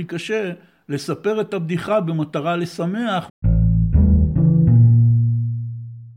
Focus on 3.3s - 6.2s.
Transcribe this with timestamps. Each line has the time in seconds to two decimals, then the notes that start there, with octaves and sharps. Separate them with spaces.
3.44 A1
3.93 F1 D#2 G3 A3
4.35 C#3 E3
4.67 A#2